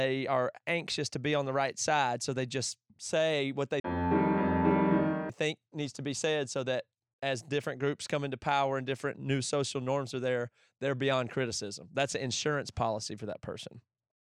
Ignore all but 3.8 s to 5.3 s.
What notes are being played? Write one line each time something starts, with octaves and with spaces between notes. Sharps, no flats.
F2
D#3 G3
F2
D#3 G3
D#3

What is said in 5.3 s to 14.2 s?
think needs to be said, so that as different groups come into power and different new social norms are there, they're beyond criticism. That's an insurance policy for that person.